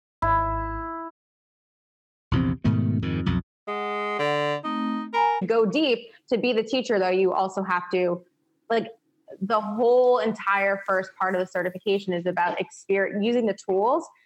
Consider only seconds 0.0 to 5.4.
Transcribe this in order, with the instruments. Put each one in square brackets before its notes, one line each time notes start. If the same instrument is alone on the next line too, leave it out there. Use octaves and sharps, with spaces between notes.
[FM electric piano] G#1 [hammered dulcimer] E4
[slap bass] A#1 E2 C3 C4
G#2 B2 D#3 A3
F2 G#2 D#3
B1 F2
[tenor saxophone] G#3 [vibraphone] F#5
[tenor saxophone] D3
[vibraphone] A3 C4 [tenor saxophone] D#4
[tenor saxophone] A#4 [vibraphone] G#5 A#5 B5